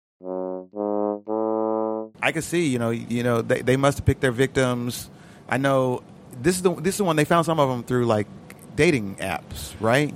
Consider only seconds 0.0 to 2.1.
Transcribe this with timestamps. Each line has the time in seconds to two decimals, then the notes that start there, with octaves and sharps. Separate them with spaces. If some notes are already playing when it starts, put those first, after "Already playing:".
0.23 F#2
0.76 G#2
1.29 A2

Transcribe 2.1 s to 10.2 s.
I could see, you know, you know, they, they must have picked their victims. I know this is the this is the one they found some of them through like dating apps, right?